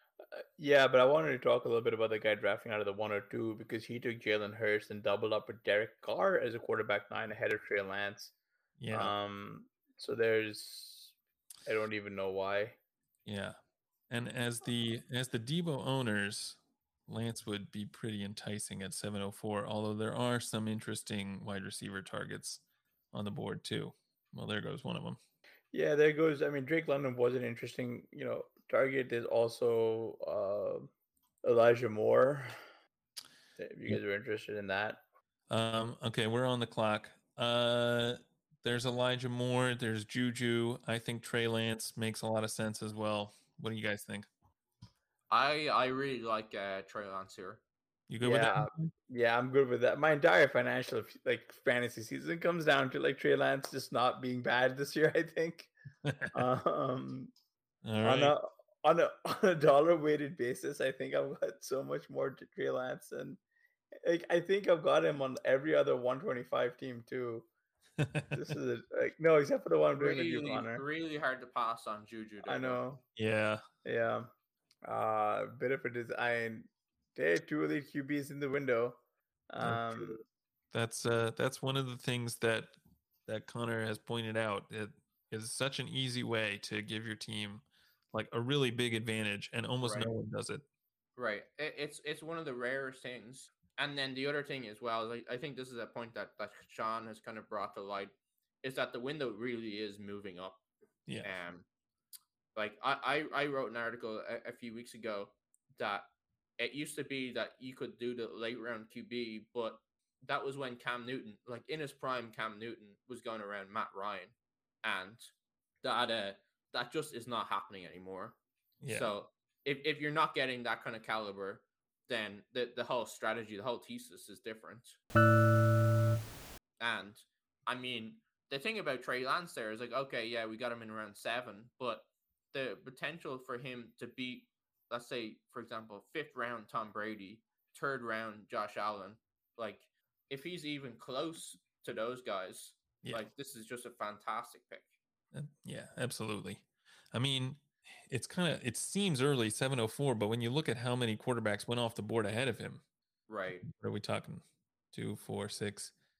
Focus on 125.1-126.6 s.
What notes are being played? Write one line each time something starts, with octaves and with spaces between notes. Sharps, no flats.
A2 D5 E6 F#6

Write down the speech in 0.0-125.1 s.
Uh, yeah, but I wanted to talk a little bit about the guy drafting out of the one or two because he took Jalen Hurts and doubled up with Derek Carr as a quarterback nine ahead of Trey Lance. Yeah. Um. So there's, I don't even know why. Yeah, and as the as the Deebo owners, Lance would be pretty enticing at 704. Although there are some interesting wide receiver targets on the board too. Well, there goes one of them. Yeah, there goes. I mean, Drake London was an interesting, you know, target. There's also uh, Elijah Moore. If you guys are interested in that. Um, okay, we're on the clock. Uh, there's Elijah Moore. There's Juju. I think Trey Lance makes a lot of sense as well. What do you guys think? I I really like uh, Trey Lance here. You good yeah, with that? Yeah, I'm good with that. My entire financial like fantasy season comes down to like Trey Lance just not being bad this year. I think. um, on a on a on a dollar weighted basis, I think I've got so much more to Trey Lance, and like I think I've got him on every other 125 team too. this is a, like no, except for the one I'm doing really, with you, Connor. Really hard to pass on Juju. I know. Yeah. Yeah. Uh, bit of a design they had two elite QBs in the window. Um, that's uh, that's one of the things that that Connor has pointed out. It is such an easy way to give your team like a really big advantage, and almost right. no one does it. Right. It's it's one of the rarest things. And then the other thing as well, like, I think this is a point that that Sean has kind of brought to light, is that the window really is moving up. Yeah. Um, like I I, I wrote an article a, a few weeks ago that it used to be that you could do the late round QB, but that was when Cam Newton, like in his prime, Cam Newton was going around Matt Ryan, and that uh, that just is not happening anymore. Yeah. So if, if you're not getting that kind of caliber, then the, the whole strategy, the whole thesis is different.